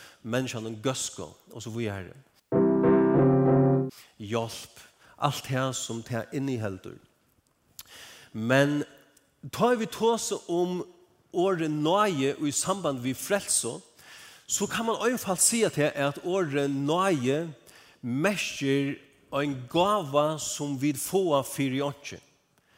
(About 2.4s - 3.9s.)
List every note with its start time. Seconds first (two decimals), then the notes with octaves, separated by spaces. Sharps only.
2.52 C3 E3 G3
2.83 C3 E3 G3
3.14 C#3 F3 C4 G4
3.45 C#3 F3 C4 G4